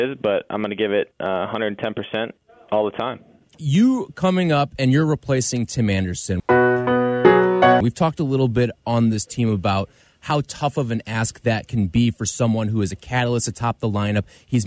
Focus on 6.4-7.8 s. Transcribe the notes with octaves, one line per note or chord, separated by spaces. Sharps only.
B2 F#4 B4
B3
F#3 G#4
B2 C#5 F#5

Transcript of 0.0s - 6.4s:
is. But I'm going to give it uh, 110% all the time. You coming up and you're replacing Tim Anderson.